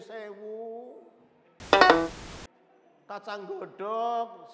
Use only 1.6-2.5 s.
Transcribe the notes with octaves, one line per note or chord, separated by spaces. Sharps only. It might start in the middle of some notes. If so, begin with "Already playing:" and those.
G3
F#4
E3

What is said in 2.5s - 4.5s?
Kacang godok